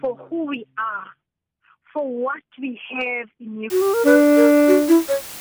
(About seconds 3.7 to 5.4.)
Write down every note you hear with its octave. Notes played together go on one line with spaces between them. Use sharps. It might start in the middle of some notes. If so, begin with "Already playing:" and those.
F#4
G4
A#4
D4 B4
A#4
F#4
E4
C#5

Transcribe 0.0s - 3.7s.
for who we are, for what we have in you.